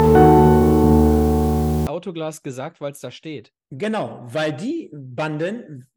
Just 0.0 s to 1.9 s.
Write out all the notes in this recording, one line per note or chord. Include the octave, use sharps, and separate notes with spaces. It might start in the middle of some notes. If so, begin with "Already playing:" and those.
Already playing: D#2 A4 A5
D#3 F#4 F#5
D#2
D#3
D#2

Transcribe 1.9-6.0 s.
Autoglas gesagt, weil es da steht. Genau, weil die Banden